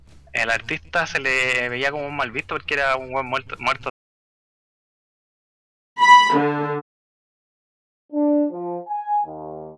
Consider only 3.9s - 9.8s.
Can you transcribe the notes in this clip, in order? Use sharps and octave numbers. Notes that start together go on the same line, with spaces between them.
B5
D3
D4
F3
G#5
D#2